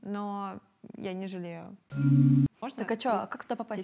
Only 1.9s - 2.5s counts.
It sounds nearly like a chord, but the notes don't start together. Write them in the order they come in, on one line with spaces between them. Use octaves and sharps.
C#3 G#3 C#4 D4 B3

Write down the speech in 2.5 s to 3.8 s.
можно? Так а что, а как туда попасть?